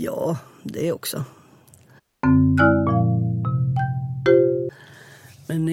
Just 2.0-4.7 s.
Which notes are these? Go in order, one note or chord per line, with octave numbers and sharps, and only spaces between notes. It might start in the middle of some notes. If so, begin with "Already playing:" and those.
F#2 D3 C4
G#3 E4 D5 G#5 F6 F#6
A#2 F3 F5
C3
G5 G6
F4 G4 C5